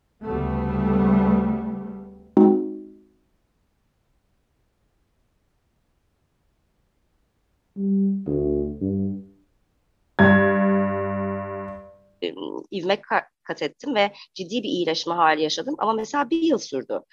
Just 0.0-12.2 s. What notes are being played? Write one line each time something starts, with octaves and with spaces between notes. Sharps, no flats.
D2 C#3 G3 A3 B3
G#3 C4 D#4 F#4
G3
D2
G2
G2 G#6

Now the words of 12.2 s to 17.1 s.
ivme kat ettim ve ciddi bir iyileşme hali yaşadım. Ama mesela bir yıl sürdü.